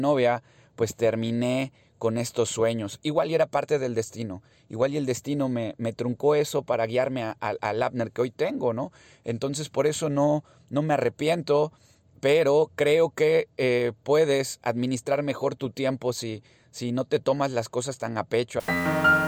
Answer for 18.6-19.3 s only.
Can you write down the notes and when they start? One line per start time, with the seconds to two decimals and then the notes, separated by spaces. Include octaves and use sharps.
18.68 F2 B6
18.85 D#3
19.04 F6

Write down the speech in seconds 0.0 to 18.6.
novia, pues terminé con estos sueños. Igual y era parte del destino. Igual y el destino me, me truncó eso para guiarme al Abner que hoy tengo, ¿no? Entonces por eso no, no me arrepiento, pero creo que puedes administrar mejor tu tiempo si, si no te tomas las cosas tan a pecho.